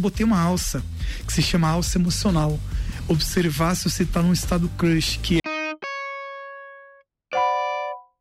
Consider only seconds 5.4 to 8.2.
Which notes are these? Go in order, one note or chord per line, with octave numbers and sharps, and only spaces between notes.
D#4
C#5
C5 D5 F#5 B5